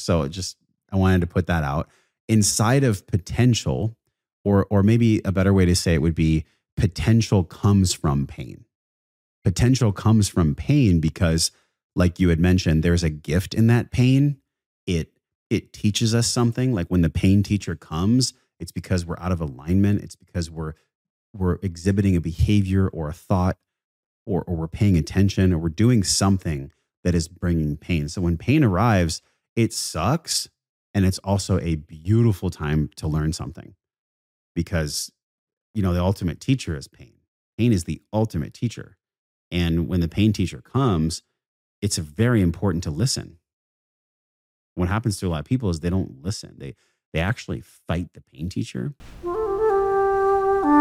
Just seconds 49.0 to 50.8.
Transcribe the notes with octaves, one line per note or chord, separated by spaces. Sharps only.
F4
A4
G4
A4
G4
D4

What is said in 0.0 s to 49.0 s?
So it just I wanted to put that out. Inside of potential, or or maybe a better way to say it would be potential comes from pain. Potential comes from pain because, like you had mentioned, there's a gift in that pain. It it teaches us something. Like when the pain teacher comes, it's because we're out of alignment. It's because we're we're exhibiting a behavior or a thought or, or we're paying attention or we're doing something that is bringing pain. So when pain arrives, it sucks. And it's also a beautiful time to learn something because, you know, the ultimate teacher is pain. Pain is the ultimate teacher. And when the pain teacher comes, it's very important to listen. What happens to a lot of people is they don't listen. They they actually fight the pain teacher.